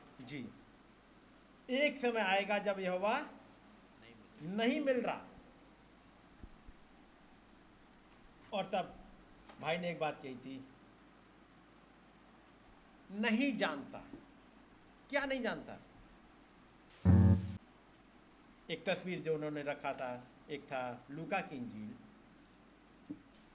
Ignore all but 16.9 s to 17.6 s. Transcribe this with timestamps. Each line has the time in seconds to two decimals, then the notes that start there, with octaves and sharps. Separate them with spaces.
17.05 F#2
17.09 C3
17.12 A2